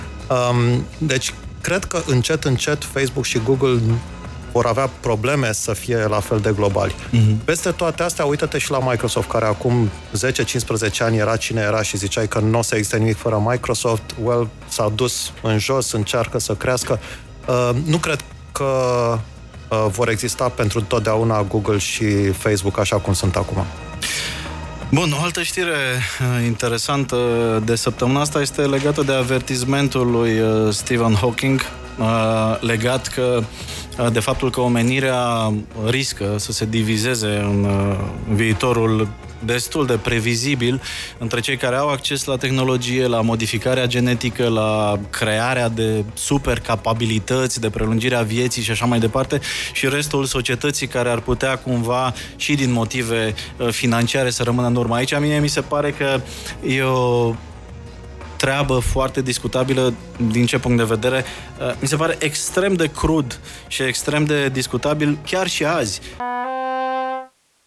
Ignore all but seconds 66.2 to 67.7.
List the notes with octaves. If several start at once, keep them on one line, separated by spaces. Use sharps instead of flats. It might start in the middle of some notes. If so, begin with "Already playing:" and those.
Already playing: B3
C4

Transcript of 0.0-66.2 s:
Um, deci, cred că încet, încet Facebook și Google vor avea probleme să fie la fel de globali. Uh-huh. Peste toate astea, uită-te și la Microsoft, care acum 10-15 ani era cine era și ziceai că nu o să existe nimic fără Microsoft. Well, s-a dus în jos, încearcă să crească. Uh, nu cred că uh, vor exista pentru totdeauna Google și Facebook așa cum sunt acum. Bun, o altă știre uh, interesantă de săptămâna asta este legată de avertizmentul lui uh, Stephen Hawking uh, legat că de faptul că omenirea riscă să se divizeze în viitorul destul de previzibil între cei care au acces la tehnologie, la modificarea genetică, la crearea de super capabilități, de prelungirea vieții și așa mai departe și restul societății care ar putea cumva și din motive financiare să rămână în urmă. Aici mie mi se pare că e o treabă foarte discutabilă din ce punct de vedere. Uh, mi se pare extrem de crud și extrem de discutabil chiar și azi